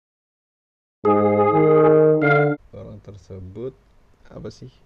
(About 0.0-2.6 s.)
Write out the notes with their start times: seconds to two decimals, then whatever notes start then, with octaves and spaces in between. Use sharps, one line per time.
1.05 G#2 G#4
1.54 D#3
2.22 D3 F5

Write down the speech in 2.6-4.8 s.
orang tersebut apa sih